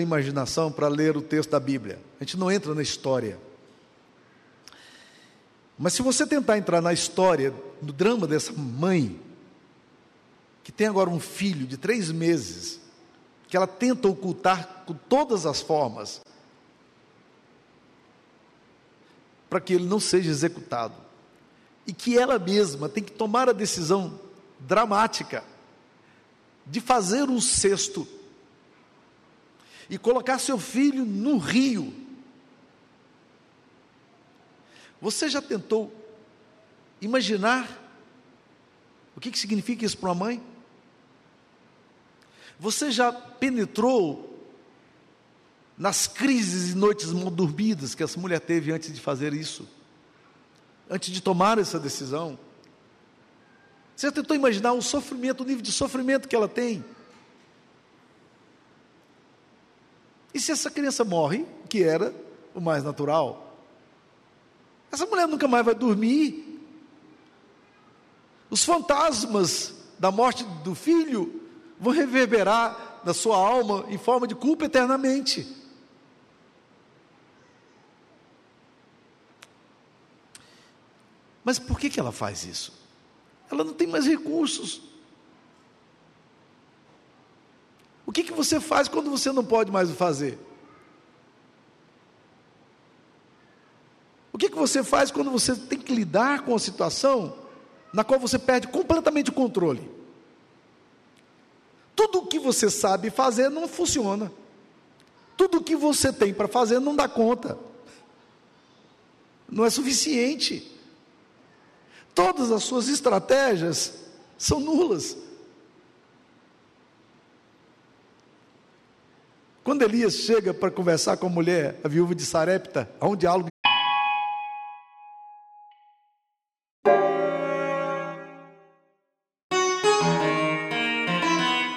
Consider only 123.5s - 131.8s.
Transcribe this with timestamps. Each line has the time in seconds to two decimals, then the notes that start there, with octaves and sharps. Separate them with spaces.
123.65 G#5 B5 C#6
126.85 E3 G3 C#4 F#4 G4 D5 F5
129.51 F#4
129.84 G#4
130.01 E2
130.20 D#3
130.71 A#3
131.07 F3
131.22 E4
131.39 B3